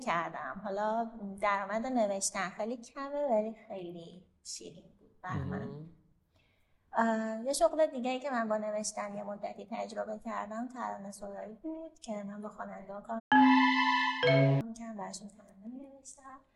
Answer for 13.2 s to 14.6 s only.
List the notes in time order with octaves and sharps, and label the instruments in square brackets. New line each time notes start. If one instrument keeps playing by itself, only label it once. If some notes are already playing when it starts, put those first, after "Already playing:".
[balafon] C4 [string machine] A5 B5 C6
[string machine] C#3 [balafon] B4 E5